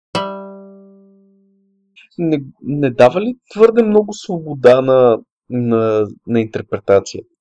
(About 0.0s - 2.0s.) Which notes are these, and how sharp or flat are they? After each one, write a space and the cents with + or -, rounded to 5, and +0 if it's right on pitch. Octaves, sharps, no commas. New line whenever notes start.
G3 +0 E5 +0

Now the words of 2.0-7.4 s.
Не, не дава ли твърде много свобода на, на, на интерпретация?